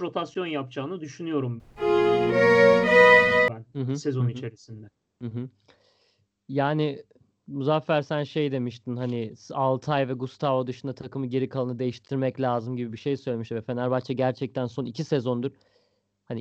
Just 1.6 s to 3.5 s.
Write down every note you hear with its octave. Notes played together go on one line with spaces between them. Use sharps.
B2 F#3 A#3 F4 G#4
A#4 C#5
B4 D#5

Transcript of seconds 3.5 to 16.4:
ben hı hı, sezon hı. içerisinde. Hı hı. Yani Muzaffer sen şey demiştin hani Altay ve Gustavo dışında takımı geri kalanı değiştirmek lazım gibi bir şey söylemişti ve Fenerbahçe gerçekten son iki sezondur hani